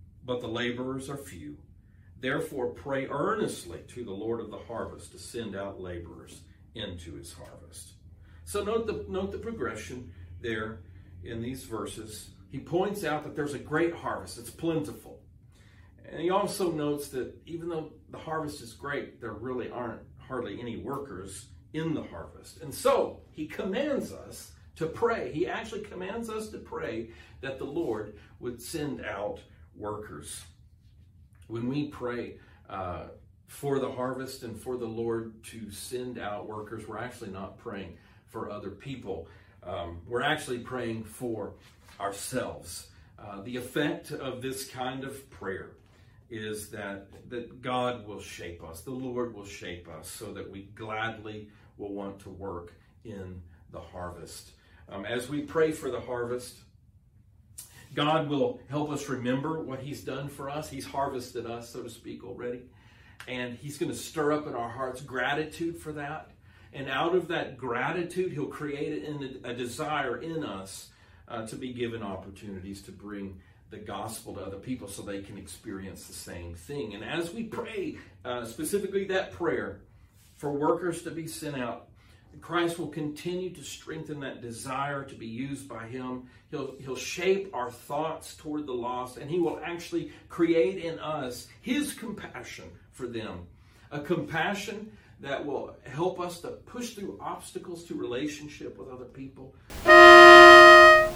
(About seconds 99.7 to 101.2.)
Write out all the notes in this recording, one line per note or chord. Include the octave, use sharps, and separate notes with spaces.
F4 D#5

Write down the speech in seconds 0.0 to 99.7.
but the laborers are few. Therefore, pray earnestly to the Lord of the harvest to send out laborers into his harvest. So note the, note the progression there in these verses. He points out that there's a great harvest, it's plentiful. And he also notes that even though the harvest is great, there really aren't hardly any workers in the harvest. And so he commands us to pray. He actually commands us to pray that the Lord would send out workers. When we pray uh, for the harvest and for the Lord to send out workers, we're actually not praying for other people. Um, we're actually praying for ourselves. Uh, the effect of this kind of prayer is that that God will shape us, the Lord will shape us, so that we gladly will want to work in the harvest. Um, as we pray for the harvest, God will help us remember what He's done for us. He's harvested us, so to speak, already. And He's going to stir up in our hearts gratitude for that. And out of that gratitude, He'll create a, desire in us uh, to be given opportunities to bring the gospel to other people so they can experience the same thing. And as we pray, uh, specifically that prayer for workers to be sent out Christ will continue to strengthen that desire to be used by Him. He'll, he'll shape our thoughts toward the lost, and He will actually create in us His compassion for them. A compassion that will help us to push through obstacles to relationship with other people,